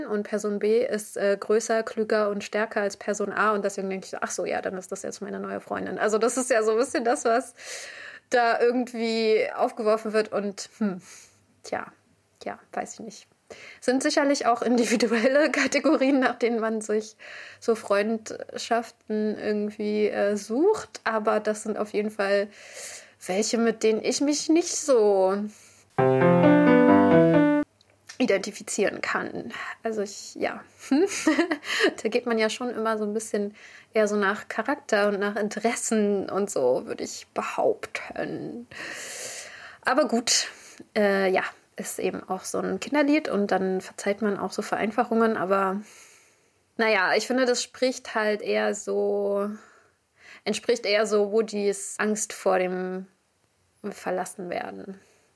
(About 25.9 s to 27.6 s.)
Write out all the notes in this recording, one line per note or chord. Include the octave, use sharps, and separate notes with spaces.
C3
F3
D4
B3
G2
E3
D4